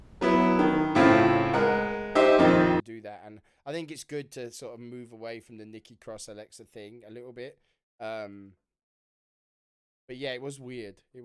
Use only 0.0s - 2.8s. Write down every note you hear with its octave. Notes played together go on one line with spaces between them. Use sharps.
F#3 B3 E4
D#3
A2 C#3 C4 E4 F4
G#3 A#4 F#5
D#4 G4 C5 E5
F2 A#2 D#3 C4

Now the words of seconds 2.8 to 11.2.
do that. And I think it's good to sort of move away from the Nikki Cross Alexa thing a little bit. Um, but yeah, it was weird. It